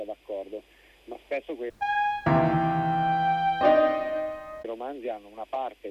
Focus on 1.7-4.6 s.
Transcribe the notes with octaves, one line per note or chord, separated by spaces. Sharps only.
G#5
D#2 C3 E3 E5 F5 G5
C4 D4 D#4 D#5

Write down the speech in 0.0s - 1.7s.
d'accordo, ma spesso quei